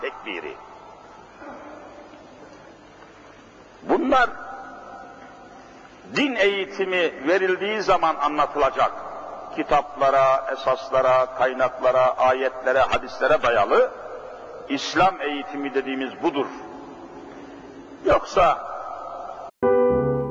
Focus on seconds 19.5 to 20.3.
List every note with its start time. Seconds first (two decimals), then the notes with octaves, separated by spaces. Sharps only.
19.62 B3 G4 B4
19.90 C#2